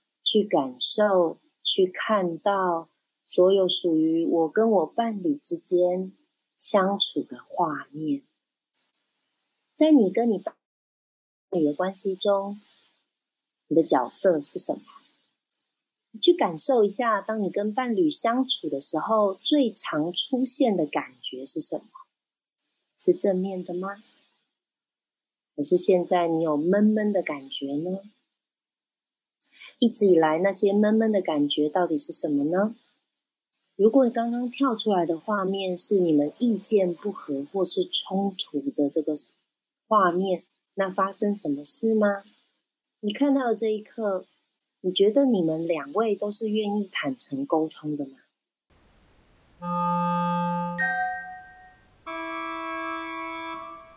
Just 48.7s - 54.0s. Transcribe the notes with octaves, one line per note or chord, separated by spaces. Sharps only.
F3
F#5 G6 A#6
E4 C#6 D6 E6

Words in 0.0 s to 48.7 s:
去感受、去看到所有属于我跟我伴侣之间相处的画面。在你跟你伴侣的关系中，你的角色是什么？你去感受一下，当你跟伴侣相处的时候，最常出现的感觉是什么？是正面的吗？还是现在你有闷闷的感觉呢？一直以来那些闷闷的感觉到底是什么呢？如果刚刚跳出来的画面是你们意见不合或是冲突的这个画面，那发生什么事吗？你看到的这一刻。你觉得你们两位都是愿意坦诚沟通的吗？